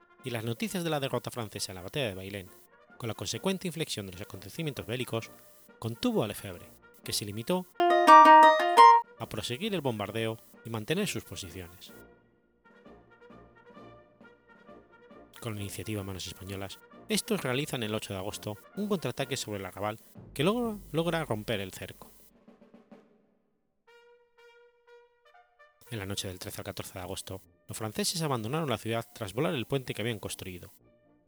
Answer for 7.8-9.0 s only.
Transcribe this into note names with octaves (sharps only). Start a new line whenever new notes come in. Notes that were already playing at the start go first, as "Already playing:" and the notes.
Already playing: F4
D#5
D#4 D6
D#4
D#5
F4
A#4 C6